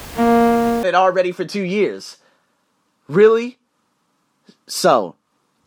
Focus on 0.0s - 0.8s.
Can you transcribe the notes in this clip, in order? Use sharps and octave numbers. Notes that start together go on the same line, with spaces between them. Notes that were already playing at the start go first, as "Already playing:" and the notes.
A#3